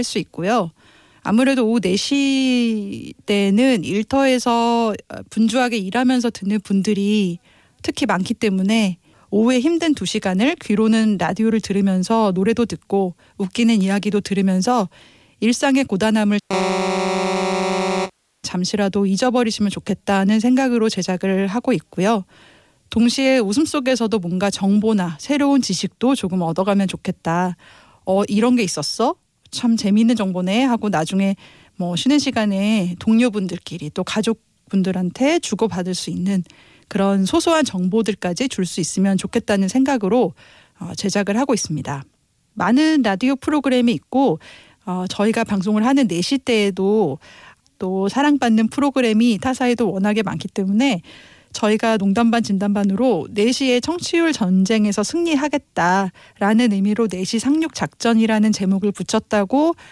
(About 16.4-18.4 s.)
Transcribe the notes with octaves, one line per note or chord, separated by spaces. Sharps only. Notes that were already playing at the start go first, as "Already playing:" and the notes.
F#3 G3